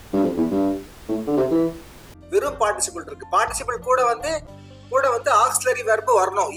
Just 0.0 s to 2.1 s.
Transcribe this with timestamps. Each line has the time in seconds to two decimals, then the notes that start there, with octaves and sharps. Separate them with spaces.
0.13 G2
0.23 F2
0.37 E2
0.51 G2
1.09 A2
1.27 D3
1.37 C3
1.51 E3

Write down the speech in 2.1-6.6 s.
வெறும் பார்ட்டிசிபிள் இருக்கு. பார்ட்டிசிபிள் கூட வந்து கூட வந்து ஆக்சிலரி வெர்பு வரணும்.